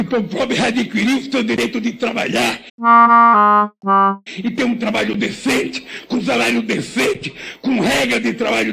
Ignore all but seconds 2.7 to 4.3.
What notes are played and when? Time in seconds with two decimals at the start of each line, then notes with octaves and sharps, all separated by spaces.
2.81 A#3
3.07 A#3
3.34 G#3
3.86 G3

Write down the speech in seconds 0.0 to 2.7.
povo pobre adquirisse o seu direito de trabalhar